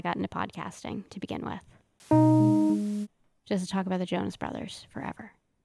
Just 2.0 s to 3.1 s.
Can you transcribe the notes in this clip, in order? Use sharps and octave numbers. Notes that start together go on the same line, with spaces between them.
B2 D#4
G#3
G#3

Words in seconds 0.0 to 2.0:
I got into podcasting to begin with.